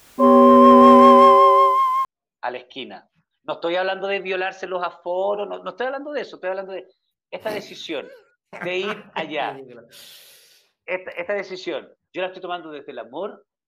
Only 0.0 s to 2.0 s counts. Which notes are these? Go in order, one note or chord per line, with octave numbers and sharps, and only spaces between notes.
B3 G4 C#5 C6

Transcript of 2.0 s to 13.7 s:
a la esquina, no estoy hablando de violarse los aforos, no, no estoy hablando de eso, estoy hablando de esta decisión de ir allá. Esta, esta decisión, ¿yo la estoy tomando desde el amor